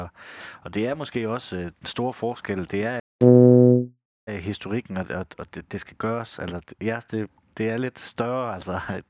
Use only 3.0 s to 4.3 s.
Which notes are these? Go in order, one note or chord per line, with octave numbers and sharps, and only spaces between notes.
B2